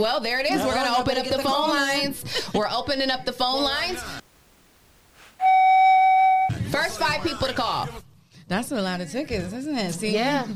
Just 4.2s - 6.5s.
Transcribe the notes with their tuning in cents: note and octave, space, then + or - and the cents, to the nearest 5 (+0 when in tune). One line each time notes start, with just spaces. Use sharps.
F#5 +40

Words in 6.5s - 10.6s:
First five people to call. That's a lot of tickets, isn't it? See? Yeah.